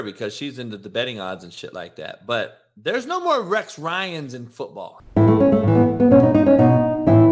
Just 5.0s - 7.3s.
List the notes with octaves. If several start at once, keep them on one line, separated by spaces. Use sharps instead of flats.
A2 E3 E4
A3
C#4
A3
A2 E3
B3
B3
B2 C#4
D#4
D#4
C#4
B2 D#4
A2 E3 E4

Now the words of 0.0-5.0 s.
because she's into the betting odds and shit like that. But there's no more Rex Ryans in football.